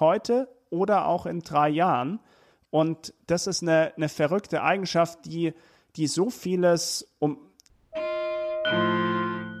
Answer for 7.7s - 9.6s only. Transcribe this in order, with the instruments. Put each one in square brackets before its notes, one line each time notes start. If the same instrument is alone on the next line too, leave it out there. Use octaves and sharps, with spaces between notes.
[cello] F4 [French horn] D#5
[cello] A2 F3 [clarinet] F4 [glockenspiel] F#6 G7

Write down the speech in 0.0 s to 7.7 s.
heute oder auch in drei Jahren. Und das ist eine, eine verrückte Eigenschaft, die, die so vieles um,